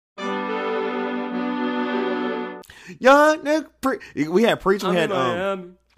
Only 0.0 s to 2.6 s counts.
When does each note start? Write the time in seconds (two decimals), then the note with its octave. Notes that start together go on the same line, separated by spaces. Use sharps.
0.20 G3 B3 D4 D5
0.48 A4
1.33 F#3 B3 D4
1.89 G4
2.18 A4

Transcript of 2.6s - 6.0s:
Young nigga, pre- we had preach. We had um,